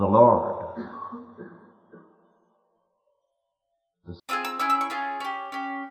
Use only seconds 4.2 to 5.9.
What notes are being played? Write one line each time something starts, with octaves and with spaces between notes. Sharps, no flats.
C4 F4 G#4 E6
E6
C#4 E4 G#4 E6
E6
C#6
C#4 F4 G#4
C#4 G4
C#4 G4